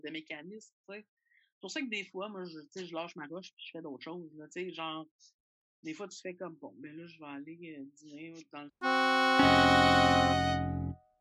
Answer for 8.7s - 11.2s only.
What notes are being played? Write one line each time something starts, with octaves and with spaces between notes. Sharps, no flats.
C4 F#4
F1 C#4 D#5 F#5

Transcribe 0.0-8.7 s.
de mécanisme, tu sais. C'est pour ça que des fois, moi, je, tu sais, je lâche ma roche puis je fais d'autres choses, tu sais, genre, des fois, tu fais comme, bon, ben là, je vais aller euh, dîner dans le